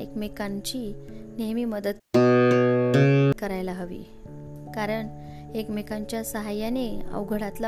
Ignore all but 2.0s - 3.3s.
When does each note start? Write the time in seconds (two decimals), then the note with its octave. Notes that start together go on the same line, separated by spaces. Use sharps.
2.14 B2
2.51 C#5
2.94 C#3